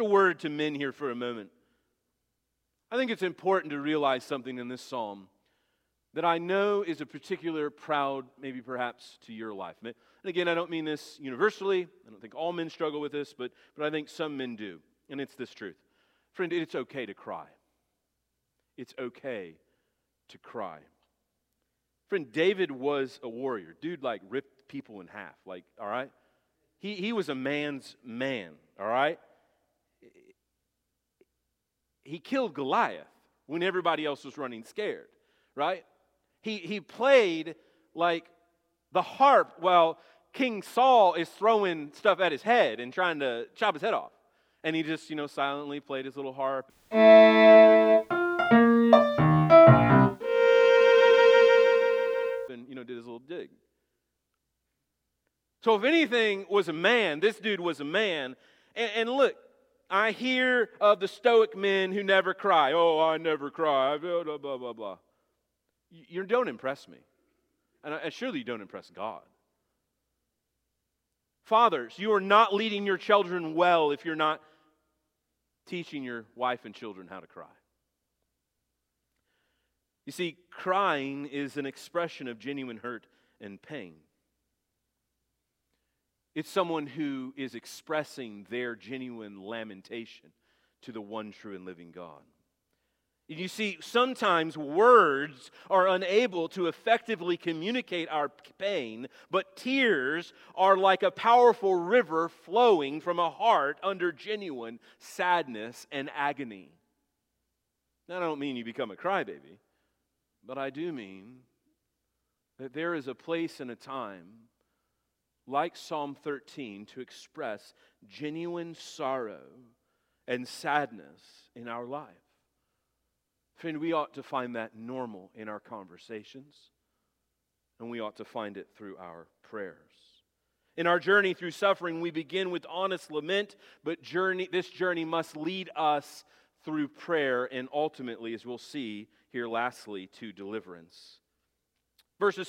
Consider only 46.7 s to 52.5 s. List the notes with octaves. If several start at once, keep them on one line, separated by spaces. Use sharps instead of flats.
A3 E4
F4
F5
A#3
D5
D#2
E4
A#1
C2
A#4 C5